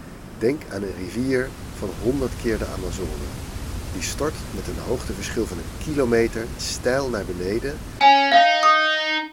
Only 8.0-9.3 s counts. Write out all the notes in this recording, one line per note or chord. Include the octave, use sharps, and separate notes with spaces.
C#4 G#5
D#4 F5
D#6